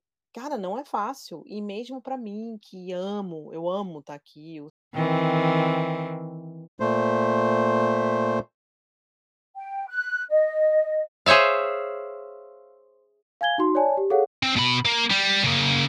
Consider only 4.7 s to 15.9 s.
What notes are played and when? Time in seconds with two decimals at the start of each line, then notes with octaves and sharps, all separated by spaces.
4.95 D#3 E3 C4
6.80 A#2 A3 C5
9.56 G5
9.88 F#6
10.29 D#5
11.26 G#4 C5 C#5 E5 F5
13.41 F5 G#5 G#6 G7
13.58 D#4 F#4 C6
13.75 C#5 D5 G#5 A5
13.97 G4
14.10 G#4 A4 C#5 F5 F#5
14.43 C4
14.56 B2 B5
14.85 A#3
15.11 G3
15.44 C#3 A#3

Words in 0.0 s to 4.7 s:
cara, não é fácil, e mesmo para mim que amo, eu amo estar aqui, o